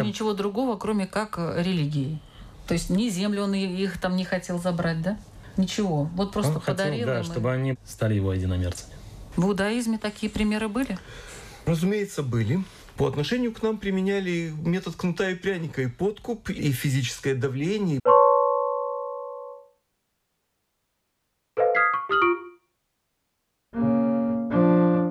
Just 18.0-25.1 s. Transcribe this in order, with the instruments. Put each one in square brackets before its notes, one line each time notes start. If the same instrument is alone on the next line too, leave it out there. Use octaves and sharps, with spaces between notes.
[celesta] B4 C#5 A5 C6 C#6
A4 B4 C5 D#5 F5
D#6 F6 G#6 B6 C7
C#6
G4 D#6 F6 F#7
F4 C#6 D7
[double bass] C#3 A#3
F3 D4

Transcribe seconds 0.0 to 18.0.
ничего другого, кроме как религии. То есть ни землю он их там не хотел забрать, да? Ничего. Вот просто он подарил хотел, да, им. чтобы они стали его единомерцами. В иудаизме такие примеры были? Разумеется, были. По отношению к нам применяли метод кнута и пряника, и подкуп, и физическое давление, и